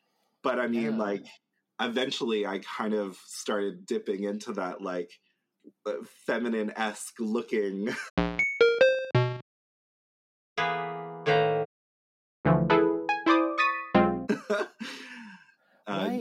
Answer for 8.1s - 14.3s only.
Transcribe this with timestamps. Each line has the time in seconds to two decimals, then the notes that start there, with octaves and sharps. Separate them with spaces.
8.18 A#1
8.39 C#7
8.61 A#4
8.81 C5
9.15 B2
10.57 E3 A#3 B3 G#4 B4
11.26 A2 D#3 A#3 B4 C5 A#5
12.45 D2 D3 E3 F3 A3
12.70 E4 G#4 A4 B4
13.09 G#5
13.26 E4 C5 D5 D6 D#6
13.58 C#6 D#6 A6 B6 D#7
13.94 B1 G#3 C4 F4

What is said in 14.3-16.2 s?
uh, Right.